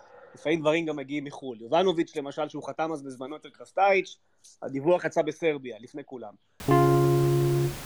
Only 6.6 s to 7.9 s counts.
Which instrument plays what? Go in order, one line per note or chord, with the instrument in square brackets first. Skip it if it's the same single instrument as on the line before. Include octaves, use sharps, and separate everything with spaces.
[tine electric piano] C#3 F4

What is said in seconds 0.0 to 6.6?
לפעמים דברים גם מגיעים מחו"ל. יובנוביץ' למשל, שהוא חתם אז בזמנו אצל קרסטייץ', הדיווח יצא בסרביה, לפני כולם.